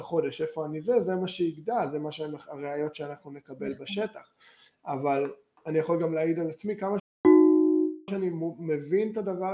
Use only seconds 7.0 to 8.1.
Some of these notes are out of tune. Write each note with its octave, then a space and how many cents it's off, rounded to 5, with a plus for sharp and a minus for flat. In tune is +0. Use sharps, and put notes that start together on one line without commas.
D#4 +0 F#4 -20